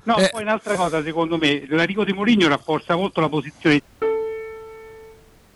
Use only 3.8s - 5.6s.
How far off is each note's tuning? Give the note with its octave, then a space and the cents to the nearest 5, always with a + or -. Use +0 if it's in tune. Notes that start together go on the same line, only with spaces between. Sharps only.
A4 +10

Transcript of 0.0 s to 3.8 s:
No, Eh, poi un'altra cosa, secondo me, l'Enrico di Mourinho rafforza molto la posizione di